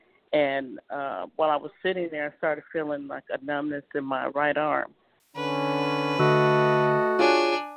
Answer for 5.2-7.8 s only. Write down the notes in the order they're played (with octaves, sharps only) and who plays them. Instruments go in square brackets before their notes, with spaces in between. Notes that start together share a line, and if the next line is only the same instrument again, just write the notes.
[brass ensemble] D3 C#4 [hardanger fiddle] B4
[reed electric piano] D3 E6 [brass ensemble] A3 A4 D#5 [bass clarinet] F#4
[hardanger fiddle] D4 G#5 [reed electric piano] F4 G#4 C#5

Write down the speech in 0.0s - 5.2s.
And uh, while I was sitting there, I started feeling like a numbness in my right arm,